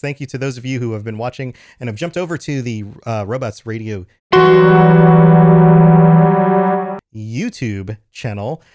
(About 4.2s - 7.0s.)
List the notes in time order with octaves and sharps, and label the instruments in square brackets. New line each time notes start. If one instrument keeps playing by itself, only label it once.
[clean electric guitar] E3 C6 [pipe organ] F#3 G3 [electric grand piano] F#4